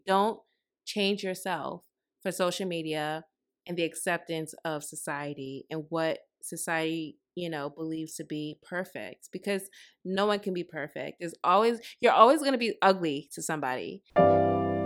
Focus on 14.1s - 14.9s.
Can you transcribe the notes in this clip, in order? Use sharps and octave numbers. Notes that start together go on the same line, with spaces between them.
G2 E3 G3 C4 E4 D5 F5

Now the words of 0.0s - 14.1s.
Don't change yourself for social media and the acceptance of society and what society you know believes to be perfect because no one can be perfect there's always you're always going to be ugly to somebody